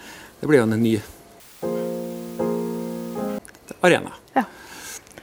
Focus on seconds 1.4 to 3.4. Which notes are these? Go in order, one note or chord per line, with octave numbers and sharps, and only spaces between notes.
F3 A#3 G#4 C5
F3 A#3 G#4 C5
G#3 C4 G#4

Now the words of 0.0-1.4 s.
det, blir jo en ny